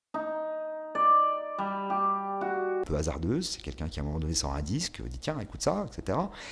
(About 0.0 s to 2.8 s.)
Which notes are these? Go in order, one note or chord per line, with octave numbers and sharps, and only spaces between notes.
D#4
D5
G3
G4
F#4